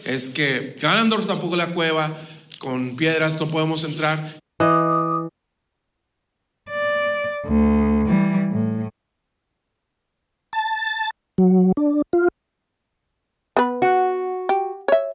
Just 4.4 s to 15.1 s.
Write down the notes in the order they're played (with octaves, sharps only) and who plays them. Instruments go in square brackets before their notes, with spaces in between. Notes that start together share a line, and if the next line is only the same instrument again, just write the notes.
[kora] E3 D#5 [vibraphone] D6 D#6
[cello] D5
D2
E3 G3
A2
[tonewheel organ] A5
F#3
D4
F4
[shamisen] B3 B4
[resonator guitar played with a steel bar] F#4
[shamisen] G4
C#5 E5